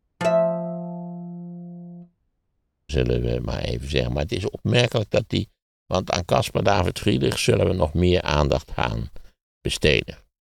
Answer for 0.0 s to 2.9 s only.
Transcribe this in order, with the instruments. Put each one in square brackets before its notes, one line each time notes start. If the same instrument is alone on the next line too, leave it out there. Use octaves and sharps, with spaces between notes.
[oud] F3 E5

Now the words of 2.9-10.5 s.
zullen we maar even zeggen. Maar het is opmerkelijk dat die want aan Caspar David Friedrich zullen we nog meer aandacht gaan besteden.